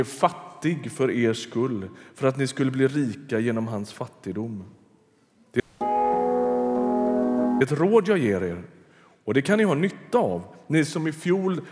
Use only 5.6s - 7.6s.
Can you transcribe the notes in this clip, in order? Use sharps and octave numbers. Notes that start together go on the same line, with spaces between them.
B2 G#4
F#3 B3
B2
G#3 B3
B2 F#4
D#4
G#3 B3 D#4